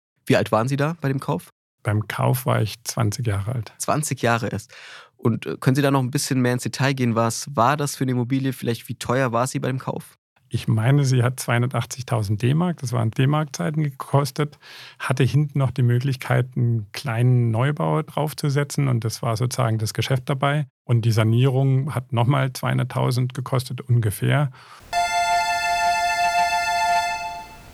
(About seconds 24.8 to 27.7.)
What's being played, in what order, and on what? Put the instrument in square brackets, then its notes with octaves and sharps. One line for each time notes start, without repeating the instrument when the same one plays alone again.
[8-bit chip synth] F5 A5